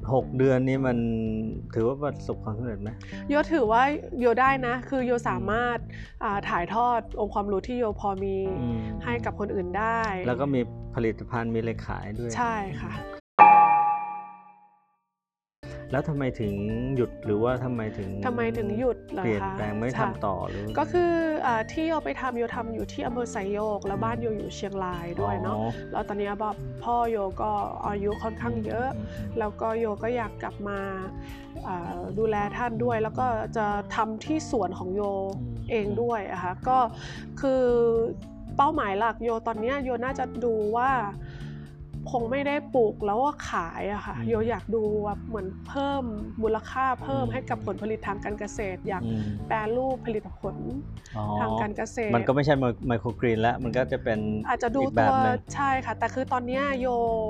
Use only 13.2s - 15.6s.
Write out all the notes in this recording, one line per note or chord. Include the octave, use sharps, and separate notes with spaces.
G#5 A#5 D6